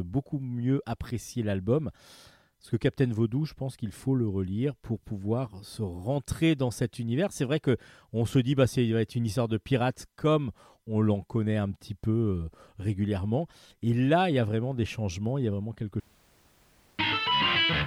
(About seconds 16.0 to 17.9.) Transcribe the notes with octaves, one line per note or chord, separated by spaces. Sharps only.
D#4 A5
A4
C#2 B5
G3 F4
E4
D2 E3